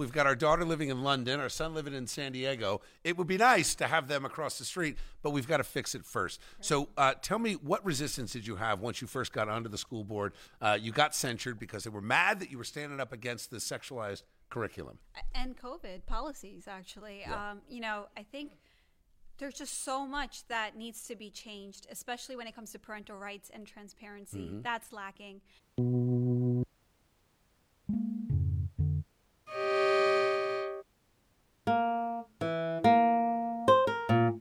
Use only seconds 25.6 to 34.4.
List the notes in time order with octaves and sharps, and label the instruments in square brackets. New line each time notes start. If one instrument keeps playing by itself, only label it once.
[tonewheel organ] B2
[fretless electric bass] G#3 A#3
F2 G#2 C#3
F2 D3
[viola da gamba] G4 C#5 D#5
[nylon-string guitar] A#3
E3
A#3
C5
A#4
A#2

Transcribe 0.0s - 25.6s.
We've got our daughter living in London, our son living in San Diego. It would be nice to have them across the street, but we've got to fix it first. So, uh, tell me, what resistance did you have once you first got onto the school board? Uh, you got censured because they were mad that you were standing up against the sexualized curriculum. and COVID policies, actually. Um, you know, I think there's just so much that needs to be changed, especially when it comes to parental rights and transparency. Mm-hmm. That's lacking.